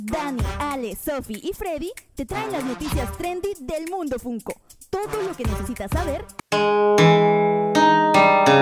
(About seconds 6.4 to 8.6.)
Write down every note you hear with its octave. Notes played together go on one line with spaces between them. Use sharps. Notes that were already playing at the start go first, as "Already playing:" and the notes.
G#3
E3
D#4
G3
C#3